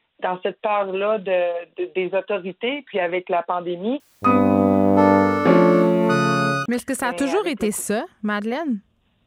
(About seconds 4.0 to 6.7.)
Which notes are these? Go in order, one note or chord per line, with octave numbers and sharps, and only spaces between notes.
G2 B3 C4 D#6
D4 A4 A#4
F3 A3 C#4
C#3 D#6 F#6